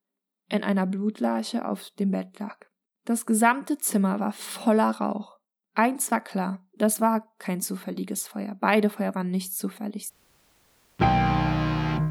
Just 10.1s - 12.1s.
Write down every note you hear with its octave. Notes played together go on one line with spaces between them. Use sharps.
B1 D#3 A#3 G5 D7